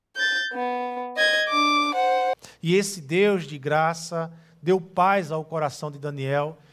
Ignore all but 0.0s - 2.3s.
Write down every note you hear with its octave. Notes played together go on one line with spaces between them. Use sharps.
G6 A6
B3
D#5 G#6
D4 D6
C5 F#5